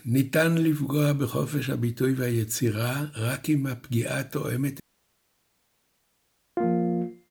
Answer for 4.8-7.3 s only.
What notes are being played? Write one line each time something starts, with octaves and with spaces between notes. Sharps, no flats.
F3 A#3 F4